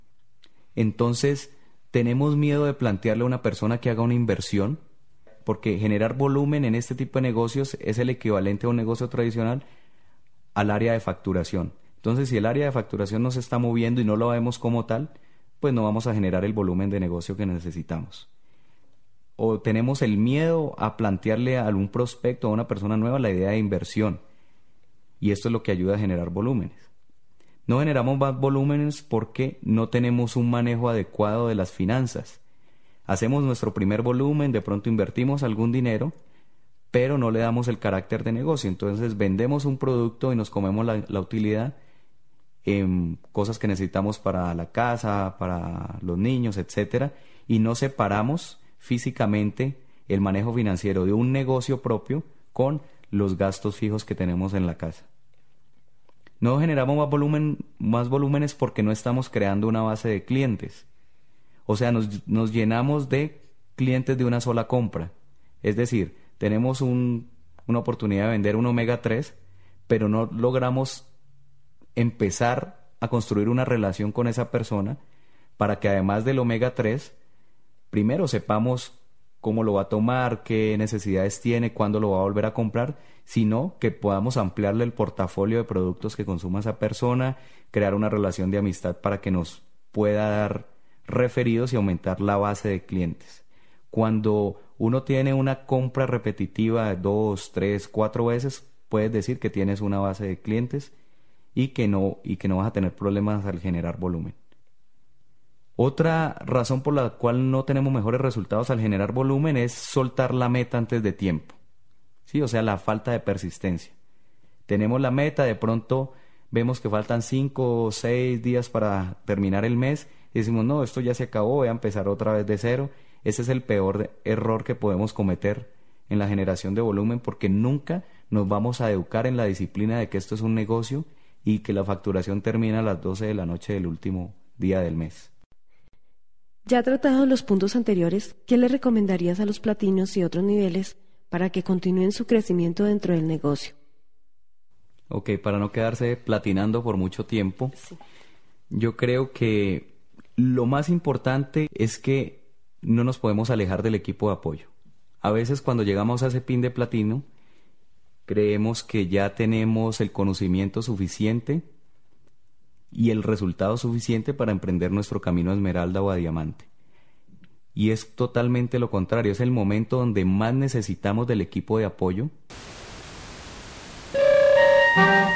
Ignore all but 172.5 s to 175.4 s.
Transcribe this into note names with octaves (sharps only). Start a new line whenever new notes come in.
C#5 D5
A#5
F3 G3 G4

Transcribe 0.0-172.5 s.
entonces tenemos miedo de plantearle a una persona que haga una inversión, porque generar volumen en este tipo de negocios es el equivalente a un negocio tradicional al área de facturación. Entonces, si el área de facturación no se está moviendo y no lo vemos como tal, pues no vamos a generar el volumen de negocio que necesitamos. O tenemos el miedo a plantearle a algún prospecto a una persona nueva la idea de inversión y esto es lo que ayuda a generar volúmenes. No generamos más volúmenes porque no tenemos un manejo adecuado de las finanzas. Hacemos nuestro primer volumen, de pronto invertimos algún dinero, pero no le damos el carácter de negocio. Entonces vendemos un producto y nos comemos la, utilidad en cosas que necesitamos para la casa, para los niños, etcétera, y no separamos físicamente el manejo financiero de un negocio propio con los gastos fijos que tenemos en la casa. No generamos más, volúmenes porque no estamos creando una base de clientes. O sea, nos, llenamos de clientes de una sola compra. Es decir, tenemos un, una oportunidad de vender un omega 3, pero no logramos empezar a construir una relación con esa persona para que además del omega 3, primero sepamos cómo lo va a tomar, qué necesidades tiene, cuándo lo va a volver a comprar, sino que podamos ampliarle el portafolio de productos que consuma esa persona, crear una relación de amistad para que nos pueda dar referidos y aumentar la base de clientes. Cuando uno tiene una compra repetitiva de dos, tres, cuatro veces, puedes decir que tienes una base de clientes y que no, y que no vas a tener problemas al generar volumen. Otra razón por la cual no tenemos mejores resultados al generar volumen es soltar la meta antes de tiempo. ¿Sí? O sea, la falta de persistencia. Tenemos la meta, de pronto vemos que faltan cinco o seis días para terminar el mes y decimos, no, esto ya se acabó, voy a empezar otra vez de cero. Ese es el peor error que podemos cometer en la generación de volumen porque nunca nos vamos a educar en la disciplina de que esto es un negocio y que la facturación termina a las 12 de la noche del último día del mes. Ya tratados los puntos anteriores, ¿qué le recomendarías a los platinos y otros niveles para que continúen su crecimiento dentro del negocio? Ok, para no quedarse platinando por mucho tiempo, yo creo que lo más importante es que no nos podemos alejar del equipo de apoyo. A veces cuando llegamos a ese pin de platino, creemos que ya tenemos el conocimiento suficiente y el resultado suficiente para emprender nuestro camino a esmeralda o a diamante. Y es totalmente lo contrario, es el momento donde más necesitamos del equipo de apoyo,